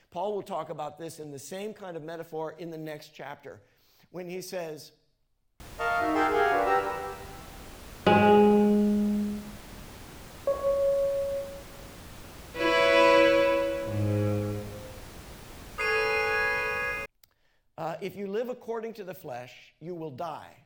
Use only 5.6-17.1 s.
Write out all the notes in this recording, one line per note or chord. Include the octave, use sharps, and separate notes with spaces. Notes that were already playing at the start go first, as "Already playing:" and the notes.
A#4 D#5 F5 A5 C#6 F6
D#4 F#4 E5
G#4 A#4 G5 A5 C6 E6
G4 A#4 F5 F#5 G#5
D4 F#4 B4
G4 B4 A#5 E6
G#3
C#5
E4 B4 C#5
G#2
A4 B4 C#5 G#5 D#6 C7 D#7